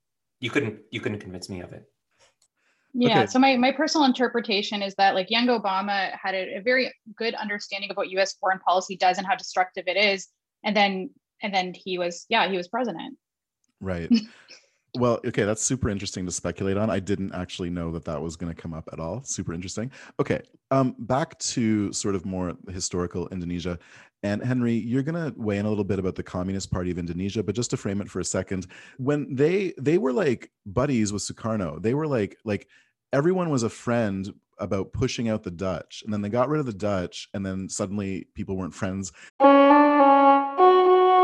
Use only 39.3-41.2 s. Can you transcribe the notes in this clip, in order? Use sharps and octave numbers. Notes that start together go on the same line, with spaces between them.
C#4
D4
C#4
F#4
F#4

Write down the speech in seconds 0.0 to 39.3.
you couldn't you couldn't convince me of it yeah okay. so my, my personal interpretation is that like young obama had a, a very good understanding of what us foreign policy does and how destructive it is and then and then he was yeah he was president right Well, okay, that's super interesting to speculate on. I didn't actually know that that was going to come up at all. Super interesting. Okay, um, back to sort of more historical Indonesia. And Henry, you're going to weigh in a little bit about the Communist Party of Indonesia, but just to frame it for a second, when they they were like buddies with Sukarno, they were like like everyone was a friend about pushing out the Dutch. And then they got rid of the Dutch, and then suddenly people weren't friends